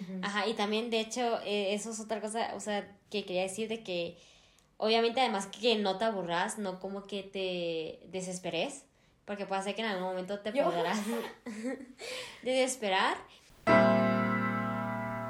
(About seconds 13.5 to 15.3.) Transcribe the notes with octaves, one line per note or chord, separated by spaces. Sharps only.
A#2 G3 C4 E5